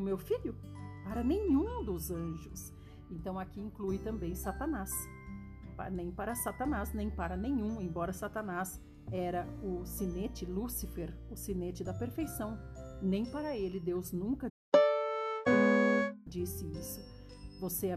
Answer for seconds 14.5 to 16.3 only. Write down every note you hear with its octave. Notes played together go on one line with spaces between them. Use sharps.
A4 D5
G#3 B3 C#5